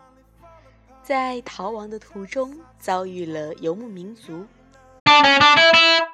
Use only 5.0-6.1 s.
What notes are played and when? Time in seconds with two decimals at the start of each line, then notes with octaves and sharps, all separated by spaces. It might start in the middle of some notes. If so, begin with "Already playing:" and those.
5.07 D4
5.24 C#4
5.41 D4
5.57 E4
5.74 E4